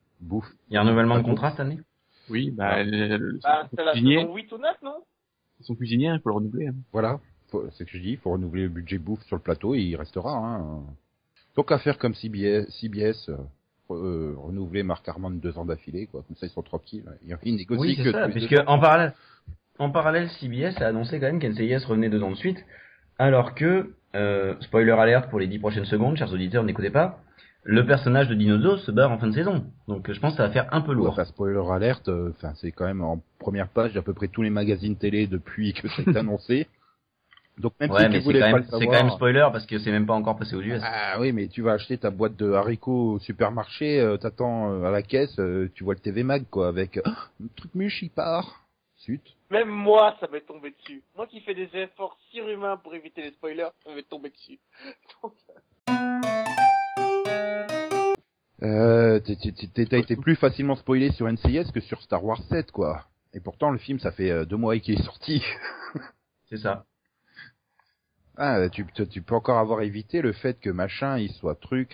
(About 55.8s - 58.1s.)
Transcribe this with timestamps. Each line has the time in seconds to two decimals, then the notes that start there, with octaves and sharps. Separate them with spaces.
55.87 B3
56.23 A3
56.46 A5
56.57 G5
56.97 G4
57.25 G#3
57.69 D#4
57.91 G4